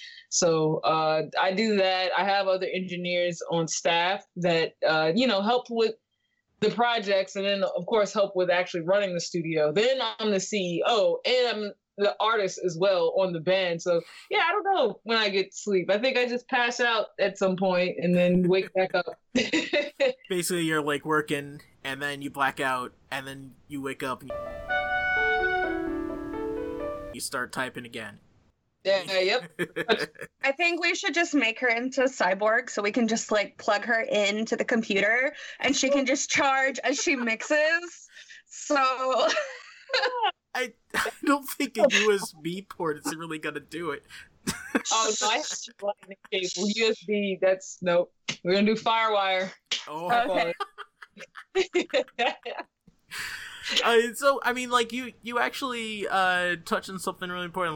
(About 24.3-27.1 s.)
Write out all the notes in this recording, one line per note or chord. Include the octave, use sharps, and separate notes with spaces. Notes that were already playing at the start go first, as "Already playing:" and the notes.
Already playing: D5 E5
E5
D5 F#5
F#5
A4
F#4
E4
D4
E4
A4
B4
D5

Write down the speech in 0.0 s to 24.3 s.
So uh, I do that. I have other engineers on staff that uh, you know help with the projects and then of course help with actually running the studio. Then i'm the ceo and i'm the artist as well on the band. So yeah i don't know when i get sleep. I think i just pass out at some point and then wake back up. Basically, you're like working, and then you black out, and then you wake up and